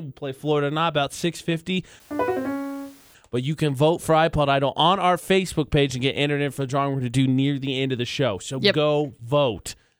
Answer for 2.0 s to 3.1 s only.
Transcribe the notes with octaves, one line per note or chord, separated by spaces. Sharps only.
D4
B4
F#4
C4
C#4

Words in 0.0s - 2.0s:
We play Florida or not about six fifty,